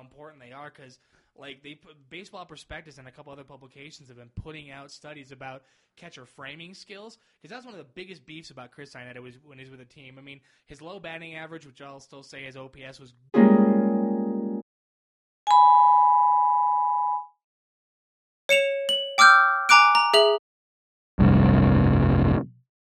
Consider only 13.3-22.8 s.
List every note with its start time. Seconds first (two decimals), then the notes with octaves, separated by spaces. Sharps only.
13.34 G3 G#3 A#3 C#4 F4 G#4
15.47 G#5 B5
18.49 C#5 C#7 E7 F7
18.89 F#7
19.18 G5 D6 E6 F6 G6
19.69 G#5 A#5 D6 F#6 D7
19.95 A#5
20.14 G#4 E5 F7 F#7
21.19 F1 C2 G2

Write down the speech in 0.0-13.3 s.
important they are because, like, they put Baseball Prospectus and a couple other publications have been putting out studies about catcher framing skills because that's one of the biggest beefs about Chris Iannetta was when he's with a team. I mean, his low batting average, which I'll still say his OPS was